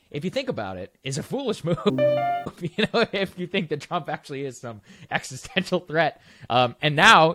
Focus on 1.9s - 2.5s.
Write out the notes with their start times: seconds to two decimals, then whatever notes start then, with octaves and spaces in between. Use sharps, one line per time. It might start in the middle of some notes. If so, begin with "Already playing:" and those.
Already playing: C3 F3 C4 D#4 G4
1.98 D5
2.17 F5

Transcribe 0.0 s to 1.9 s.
If you think about it, is a foolish move.